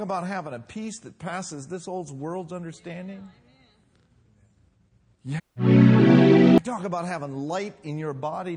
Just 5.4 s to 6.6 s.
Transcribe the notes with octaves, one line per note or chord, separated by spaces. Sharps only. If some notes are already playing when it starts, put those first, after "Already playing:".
B2 F#3 A3 C#4
C#3 F#3 B3 E4 G4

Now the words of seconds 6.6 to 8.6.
talk about having light in your body